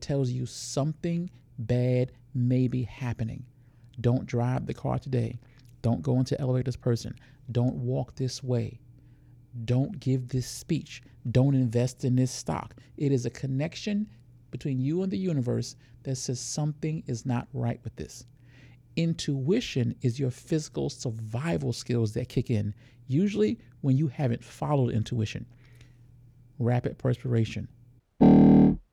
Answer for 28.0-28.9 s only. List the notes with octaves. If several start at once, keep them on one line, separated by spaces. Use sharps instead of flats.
D#1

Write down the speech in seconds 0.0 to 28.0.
tells you something bad may be happening. Don't drive the car today. Don't go into elevate this person. Don't walk this way. Don't give this speech. Don't invest in this stock. It is a connection between you and the universe that says something is not right with this. Intuition is your physical survival skills that kick in, usually when you haven't followed intuition. Rapid perspiration,